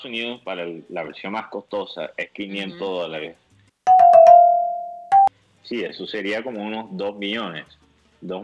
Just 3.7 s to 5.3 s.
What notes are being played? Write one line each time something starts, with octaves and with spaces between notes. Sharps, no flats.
F#5
F5
E5
F5
G5